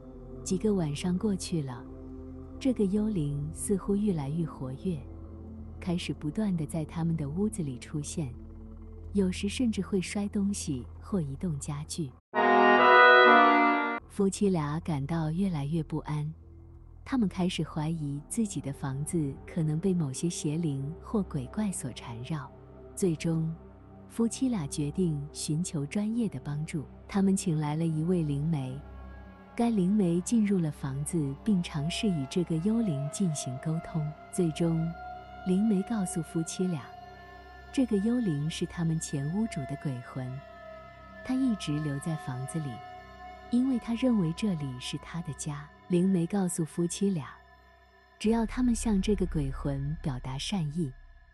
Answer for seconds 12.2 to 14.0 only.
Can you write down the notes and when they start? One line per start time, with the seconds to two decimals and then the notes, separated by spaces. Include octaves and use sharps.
12.34 B2 G#3 A#3 A#5
12.77 F#4 B4 D#5 E5
13.25 A#3 D4